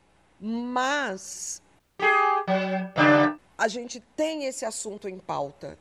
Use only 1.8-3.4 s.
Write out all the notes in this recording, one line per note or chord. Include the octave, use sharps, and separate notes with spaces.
G4 G#4
F#3
G2 C#3 D4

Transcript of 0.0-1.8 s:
Mas